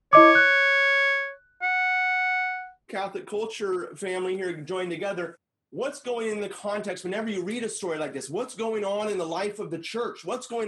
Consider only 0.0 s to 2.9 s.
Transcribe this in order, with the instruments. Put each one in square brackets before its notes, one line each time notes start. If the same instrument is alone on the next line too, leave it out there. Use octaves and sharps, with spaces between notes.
[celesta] E4 D#5 D6 [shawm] C#5
[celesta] F#6
[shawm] F#5